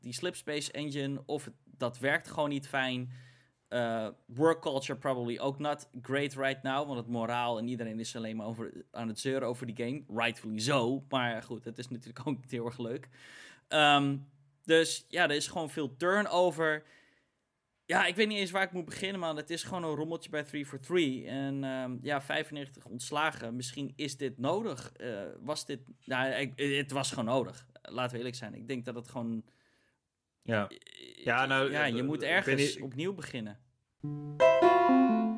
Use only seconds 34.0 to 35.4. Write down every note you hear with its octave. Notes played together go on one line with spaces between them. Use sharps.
D3
C5 E5 B5
F4 F#4
C4
A3